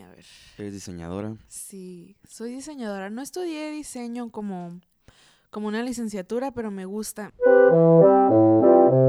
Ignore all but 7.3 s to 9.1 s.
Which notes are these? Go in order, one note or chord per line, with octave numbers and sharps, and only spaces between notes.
C4 G4 B4
E3
G3 C4
A2
E3 G3 C4 F4
C3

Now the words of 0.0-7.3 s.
A ver. Eres diseñadora. Sí, soy diseñadora. No estudié diseño como, como una licenciatura, pero me gusta.